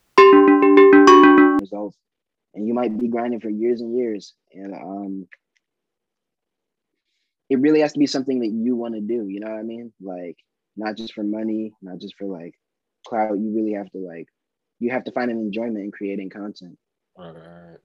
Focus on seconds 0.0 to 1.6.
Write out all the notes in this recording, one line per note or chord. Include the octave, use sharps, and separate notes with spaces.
G4 C6
D4
D4
G4
G4
D4
F#4 C#6
D4
D4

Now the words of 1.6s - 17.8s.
results. And you might be grinding for years and years. And um it really has to be something that you want to do, you know what I mean? Like not just for money, not just for like clout. You really have to like you have to find an enjoyment in creating content. Right, right.